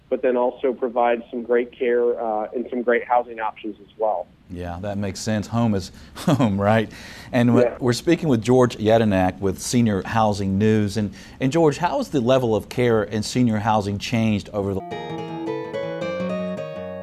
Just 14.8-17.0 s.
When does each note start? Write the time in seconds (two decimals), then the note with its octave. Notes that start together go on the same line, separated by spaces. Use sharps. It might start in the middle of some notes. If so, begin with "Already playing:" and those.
Already playing: F3
14.91 D#2 G#4 A#4
15.10 E3
15.18 G#4 A#4
15.28 D#2
15.46 C#3 A4 B4
15.64 D#2
15.73 B4 C#5
15.83 E3
16.01 F#2 C5 D5
16.20 F#3
16.29 C#5 D#5
16.38 F#2
16.57 D#3 C#5 D#5
16.76 F#2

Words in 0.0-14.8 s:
but then also provides some great care uh, and some great housing options as well. Yeah, that makes sense. Home is home, right? And yeah. we're speaking with George Yedinak with Senior Housing News. And, and George, how has the level of care in senior housing changed over the